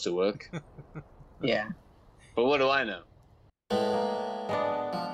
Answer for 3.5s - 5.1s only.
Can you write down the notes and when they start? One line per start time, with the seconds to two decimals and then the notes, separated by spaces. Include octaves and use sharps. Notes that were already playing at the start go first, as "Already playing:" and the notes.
3.71 A2 G#3 B3
3.93 A#3
4.49 G#3 B3 D4
4.93 F3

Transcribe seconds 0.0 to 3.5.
to work. Yeah. But what do I know?